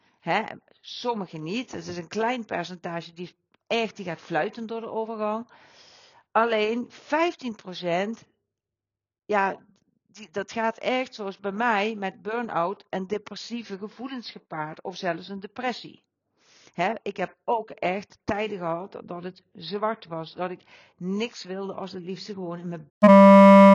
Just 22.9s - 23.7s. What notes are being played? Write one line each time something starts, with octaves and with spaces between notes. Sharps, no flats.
G#3
G3